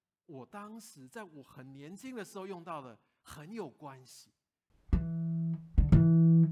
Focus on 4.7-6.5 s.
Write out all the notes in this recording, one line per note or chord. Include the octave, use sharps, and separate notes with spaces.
E3
D3
E3